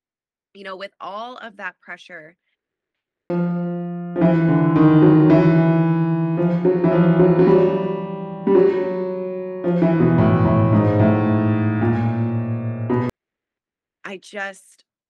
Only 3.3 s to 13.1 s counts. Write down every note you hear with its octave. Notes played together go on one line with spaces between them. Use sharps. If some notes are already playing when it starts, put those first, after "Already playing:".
Already playing: F3
F3
E3
D3
D#3
F#3
E3
F3
F#3
E3
F3
F#3
F#3
G3
G3
F#3
F3
E3
B2
A2
A2
G#2
A2
A#2
B2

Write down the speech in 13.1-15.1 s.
i just